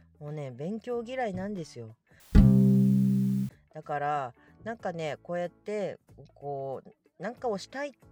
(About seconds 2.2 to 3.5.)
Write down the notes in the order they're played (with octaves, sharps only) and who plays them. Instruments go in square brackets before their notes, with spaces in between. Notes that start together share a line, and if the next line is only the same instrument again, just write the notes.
[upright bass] C3 G3